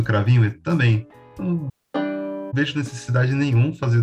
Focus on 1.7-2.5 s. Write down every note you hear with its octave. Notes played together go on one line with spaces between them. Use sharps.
E3 G3 D4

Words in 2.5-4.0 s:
vejo necessidade nenhum fazer